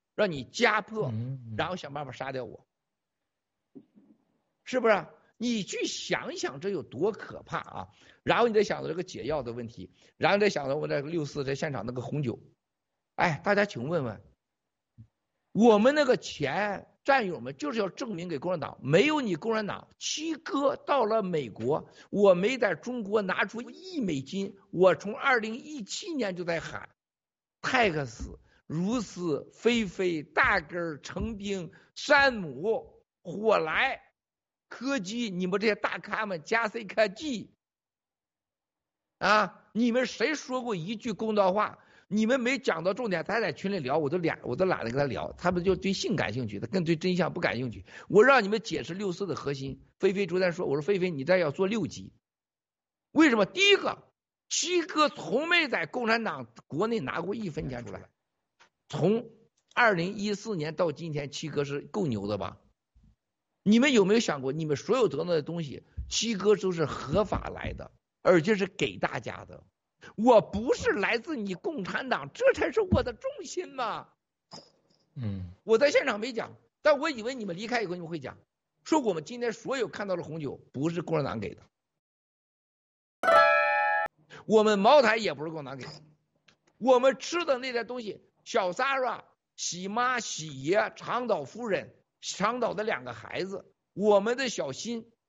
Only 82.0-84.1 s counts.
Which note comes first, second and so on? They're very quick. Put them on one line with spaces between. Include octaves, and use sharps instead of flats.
F#5 E5 D5 G#5